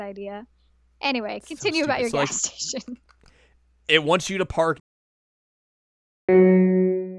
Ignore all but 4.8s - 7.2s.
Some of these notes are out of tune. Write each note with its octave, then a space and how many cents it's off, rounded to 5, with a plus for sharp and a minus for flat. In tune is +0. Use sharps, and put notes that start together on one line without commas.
F#3 +5